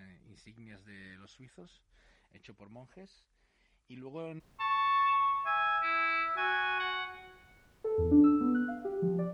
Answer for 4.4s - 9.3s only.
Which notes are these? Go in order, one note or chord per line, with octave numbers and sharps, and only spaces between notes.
A5 C#6
E5 G#5
E4
F#4 G#5
F#5
A4
E2
D4
E6
B3
F#6
F5
G4
F3
D5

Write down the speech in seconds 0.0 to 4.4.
eh, insignias de los suizos, hecho por monjes. Y luego en